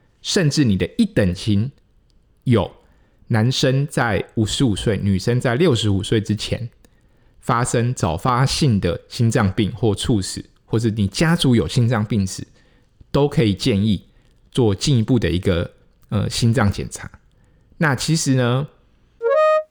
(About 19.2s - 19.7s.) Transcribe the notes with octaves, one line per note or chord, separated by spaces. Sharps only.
A#4
C#5
D#5